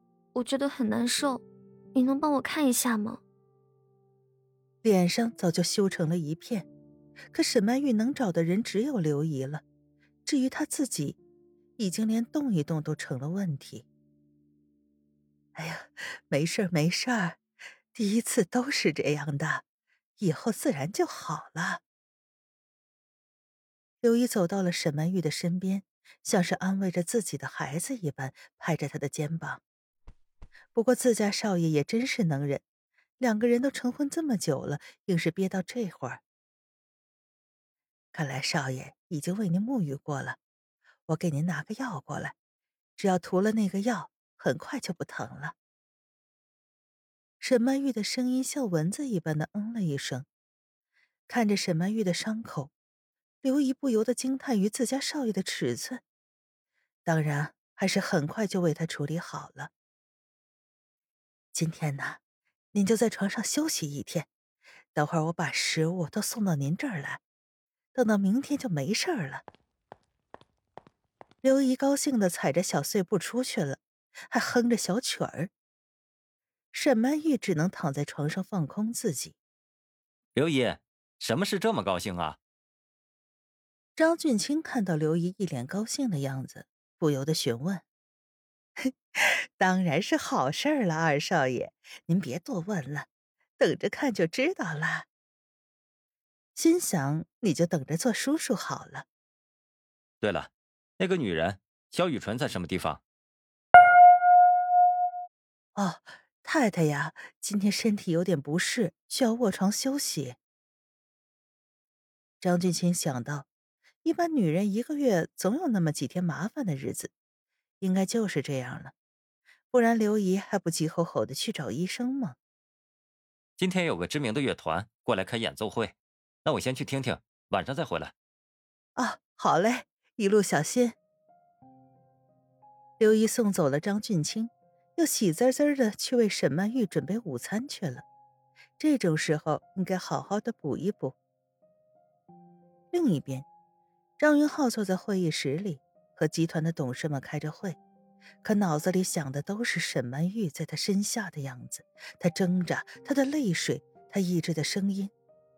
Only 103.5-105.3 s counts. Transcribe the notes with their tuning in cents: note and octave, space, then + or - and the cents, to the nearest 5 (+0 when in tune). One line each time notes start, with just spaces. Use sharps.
F5 +40